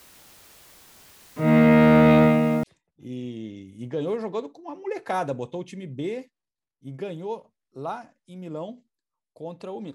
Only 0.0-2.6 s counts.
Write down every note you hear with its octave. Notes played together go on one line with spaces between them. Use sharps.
D#3 A#3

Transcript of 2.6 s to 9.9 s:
e, e, ganhou jogando com uma molecada, botou o time B e ganhou lá em Milão contra o Milan.